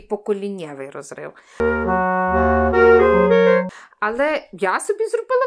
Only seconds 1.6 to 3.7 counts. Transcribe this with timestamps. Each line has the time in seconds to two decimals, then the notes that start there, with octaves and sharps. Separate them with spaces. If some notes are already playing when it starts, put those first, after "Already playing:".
Already playing: D#2 A#4
1.85 F#3 F#4
2.29 D#2
2.71 D#2 F#4 A#4
2.99 G#4 C5
3.13 F#3
3.28 A#4 C#5
3.46 C5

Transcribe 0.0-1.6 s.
поколіннєвий розрив.